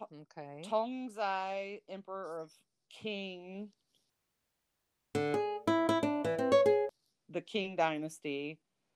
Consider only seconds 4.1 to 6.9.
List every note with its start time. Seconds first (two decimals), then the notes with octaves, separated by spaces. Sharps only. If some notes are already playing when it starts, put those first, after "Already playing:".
5.15 D3
5.34 G#4
5.67 E4
5.89 E4
6.03 D4
6.24 E3
6.38 C4
6.52 C#5
6.66 G#4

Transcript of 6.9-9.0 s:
the King Dynasty,